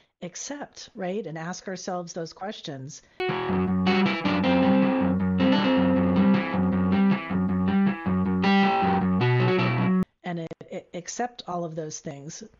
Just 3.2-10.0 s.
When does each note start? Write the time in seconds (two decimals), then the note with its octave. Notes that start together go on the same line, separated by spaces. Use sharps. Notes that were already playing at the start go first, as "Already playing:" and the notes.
Already playing: F#4
3.29 E3
3.49 F#2
3.68 F#2
3.87 G3 F#4
4.06 E3 E4
4.24 F#2 D4
4.44 F#2 C4
4.62 G3
4.82 E3
5.01 F#2
5.20 F#2
5.40 G3 C4
5.52 D4
5.58 E3
5.64 C4
5.77 F#2
5.96 F#2
6.16 G3
6.34 E3
6.53 F#2
6.73 F#2
6.92 G3
7.11 E3
7.30 F#2
7.49 F#2
7.68 G3
7.87 E3
8.06 F#2
8.26 F#2
8.44 G3 G4
8.63 E3
8.82 F#2
9.01 F#2
9.21 B2 F#4
9.40 F#3
9.48 F#4
9.58 B2 E4
9.78 F#3